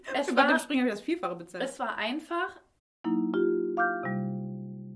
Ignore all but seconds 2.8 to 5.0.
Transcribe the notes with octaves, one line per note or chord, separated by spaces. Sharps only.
F#3 A#3 D#4 E4
F4 G4
F5 D6 F6 G6
C3 G3